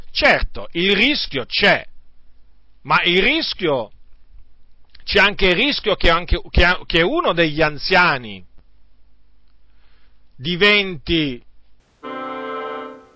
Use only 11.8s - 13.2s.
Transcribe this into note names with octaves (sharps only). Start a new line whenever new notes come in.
B2 D3 C4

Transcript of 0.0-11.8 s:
Certo, il rischio c'è, ma il rischio, c'è anche il rischio che, anche, che uno degli anziani diventi